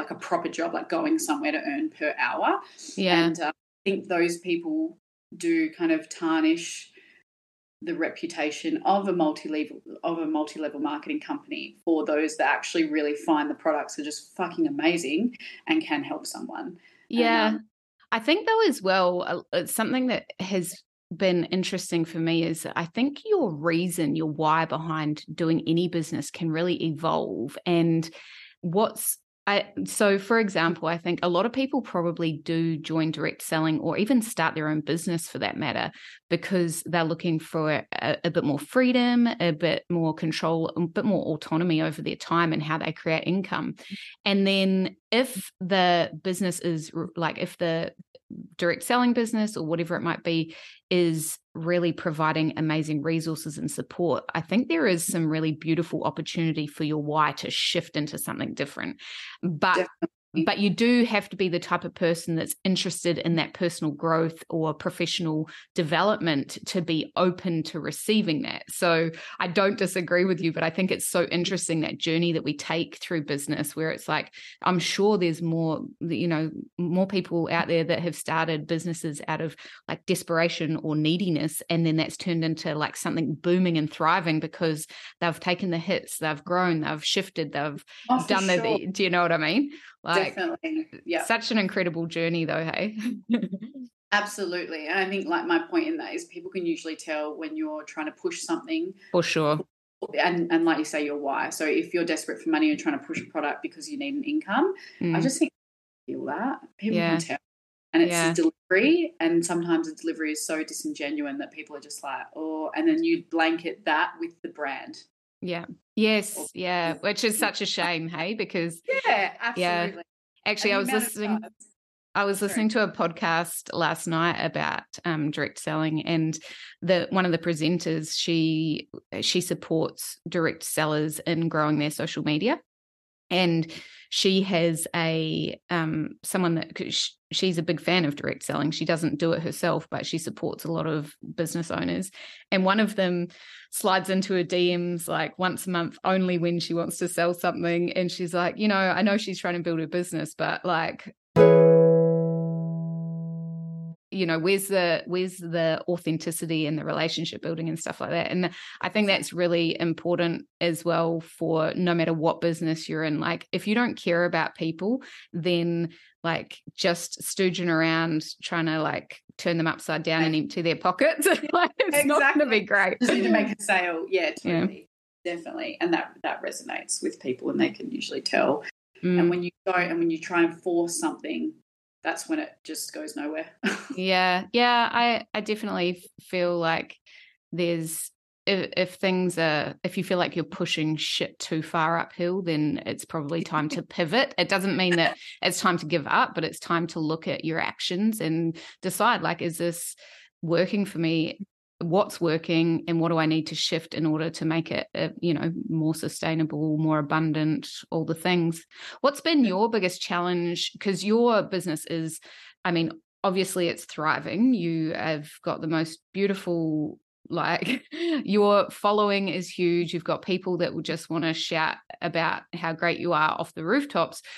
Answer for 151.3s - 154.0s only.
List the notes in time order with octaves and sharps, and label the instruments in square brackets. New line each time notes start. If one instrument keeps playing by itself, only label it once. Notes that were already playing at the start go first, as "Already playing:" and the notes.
[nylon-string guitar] E3 G#4 B4 C#5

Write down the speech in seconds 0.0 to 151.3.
Like a proper job like going somewhere to earn per hour. Yeah. And uh, I think those people do kind of tarnish the reputation of a multi-level of a multi-level marketing company for those that actually really find the products are just fucking amazing and can help someone. Yeah. and, um, I think though as well, uh, it's something that has been interesting for me is I think your reason, your why behind doing any business can really evolve. And what's I, so, for example, I think a lot of people probably do join direct selling or even start their own business for that matter because they're looking for a, a, bit more freedom, a bit more control, a bit more autonomy over their time and how they create income. And then if the business is like, if the direct selling business or whatever it might be is really providing amazing resources and support, I think there is some really beautiful opportunity for your why to shift into something different. But but you do have to be the type of person that's interested in that personal growth or professional development to be open to receiving that. So I don't disagree with you, but I think it's so interesting that journey that we take through business where it's like, I'm sure there's more, you know, more people out there that have started businesses out of like desperation or neediness. And then that's turned into like something booming and thriving because they've taken the hits, they've grown, they've shifted, they've oh, done sure. the, do you know what I mean? Like, Definitely. Yeah. Such an incredible journey, though, hey? Absolutely. And I think, like, my point in that is people can usually tell when you're trying to push something. For sure. And, and like you say, your why. So if you're desperate for money and trying to push a product because you need an income, mm. I just think feel that. People yeah. can tell. And it's yeah. delivery. And sometimes the delivery is so disingenuous that people are just like, oh, and then you blanket that with the brand. Yeah. Yes. Yeah. Which is such a shame, hey? Because yeah, absolutely. Yeah. Actually, I was listening. I was listening to a podcast last night about um, direct selling, and the one of the presenters she she supports direct sellers in growing their social media, and she has a um, someone that she's a big fan of direct selling. She doesn't do it herself, but she supports a lot of business owners. And one of them slides into her DMs like once a month, only when she wants to sell something. And she's like, you know, I know she's trying to build a business, but like